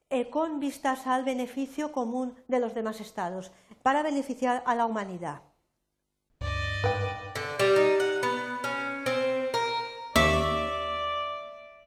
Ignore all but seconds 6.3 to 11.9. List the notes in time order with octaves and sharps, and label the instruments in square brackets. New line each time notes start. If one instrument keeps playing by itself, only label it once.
[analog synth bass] D2 [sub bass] G2 [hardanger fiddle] D5 D#5
[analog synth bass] G#2 [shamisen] B4 G5
[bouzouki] D3
G3
D#4
F#5
B3
C#4
C4
A#4
[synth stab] D#2 C#6 D6 [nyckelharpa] D5 [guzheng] E5